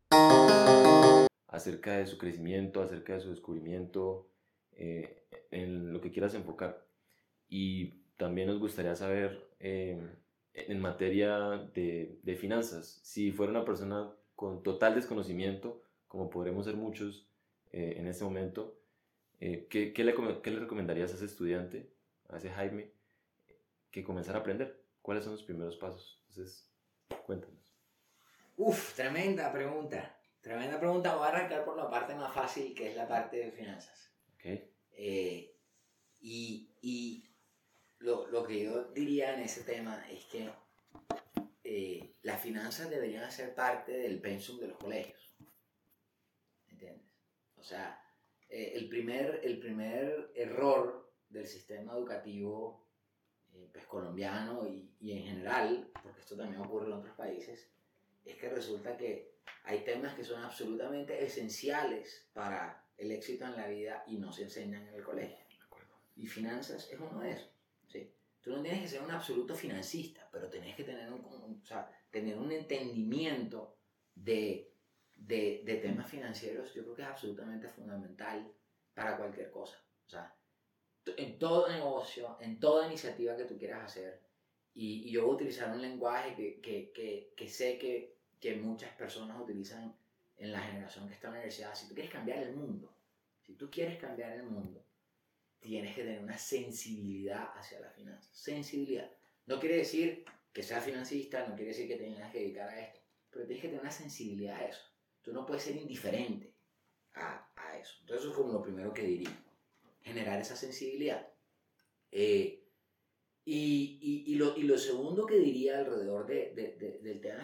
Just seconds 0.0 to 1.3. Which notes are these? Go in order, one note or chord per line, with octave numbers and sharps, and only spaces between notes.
D#3 A#4
C3
G#3
C3
D#3
C3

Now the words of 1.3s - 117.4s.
acerca de su crecimiento, acerca de su descubrimiento, eh, en lo que quieras enfocar? Y también nos gustaría saber eh, en materia de, de, finanzas, si fuera una persona con total desconocimiento, como podremos ser muchos eh, en este momento, eh, ¿qué, qué, le, ¿qué, le, recomendarías a ese estudiante, a ese Jaime, que comenzara a aprender? ¿Cuáles son los primeros pasos? Entonces, cuéntanos. Uf, tremenda pregunta. Tremenda pregunta. Voy a arrancar por la parte más fácil, que es la parte de finanzas. Okay. Eh, y, y lo, lo, que yo diría en ese tema es que las finanzas deberían ser parte del pensum de los colegios. ¿Entiendes? O sea, eh, el, primer, el primer error del sistema educativo eh, pues, colombiano y, y en general, porque esto también ocurre en otros países, es que resulta que hay temas que son absolutamente esenciales para el éxito en la vida y no se enseñan en el colegio. Y finanzas es uno de esos. ¿sí? Tú no tienes que ser un absoluto financista, pero tienes que tener un, o sea, tener un entendimiento de, de, de, temas financieros. Yo creo que es absolutamente fundamental para cualquier cosa. O sea, en todo negocio, en toda iniciativa que tú quieras hacer, y, y yo voy a utilizar un lenguaje que, que, que, que sé que, que muchas personas utilizan en la generación que está en la universidad. Si tú quieres cambiar el mundo, si tú quieres cambiar el mundo, tienes que tener una sensibilidad hacia la finanza. Sensibilidad. No quiere decir que seas financista, no quiere decir que tengas que dedicar a esto, pero tienes que tener una sensibilidad a eso. Tú no puedes ser indiferente a, a eso. Entonces eso es como lo primero que diría. Generar esa sensibilidad. Eh, y, y, y, lo, y, lo, segundo que diría alrededor de, de, de, del tema